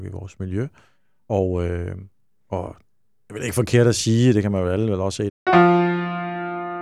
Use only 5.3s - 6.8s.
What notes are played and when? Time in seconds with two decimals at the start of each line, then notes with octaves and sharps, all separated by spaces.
5.47 F#4
5.53 F3 F4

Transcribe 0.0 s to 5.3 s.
i vores miljø. Og, øh, og jeg vil ikke forkert at sige, det kan man jo alle vel også se i